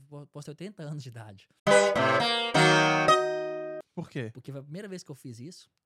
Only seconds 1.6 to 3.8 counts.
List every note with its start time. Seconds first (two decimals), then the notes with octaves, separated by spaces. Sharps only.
1.67 G3 B4
1.95 A2 C3
2.20 A#3
2.54 D#3 F#3 A#3
3.08 D#5